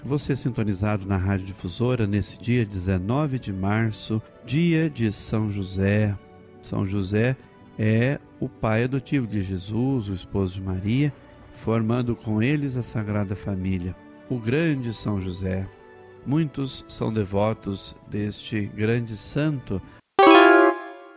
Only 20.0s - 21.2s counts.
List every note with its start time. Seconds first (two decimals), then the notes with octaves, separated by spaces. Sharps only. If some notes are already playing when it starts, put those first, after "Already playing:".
20.19 G4
20.23 C#5
20.27 E4
20.31 G#5
20.35 F4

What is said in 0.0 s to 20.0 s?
Você sintonizado na Rádio Difusora nesse dia 19 de março, dia de São José. São José é o pai adotivo de Jesus, o esposo de Maria, formando com eles a Sagrada Família. O grande São José. Muitos são devotos deste grande santo